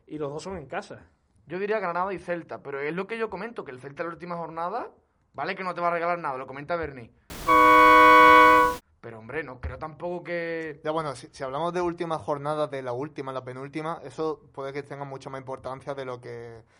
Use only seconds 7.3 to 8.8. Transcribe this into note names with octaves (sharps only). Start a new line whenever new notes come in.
D#4 B4 C#6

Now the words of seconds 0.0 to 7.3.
y los dos son en casa. Yo diría Granada y Celta, pero es lo que yo comento, que el Celta en la última jornada, vale que no te va a regalar nada, lo comenta Bernie.